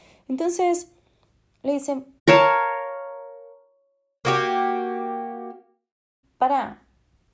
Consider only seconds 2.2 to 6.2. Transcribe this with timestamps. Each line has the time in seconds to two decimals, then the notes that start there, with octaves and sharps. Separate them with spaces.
2.28 A#4 C#5 F5 A5
4.25 A#3 F#4 G4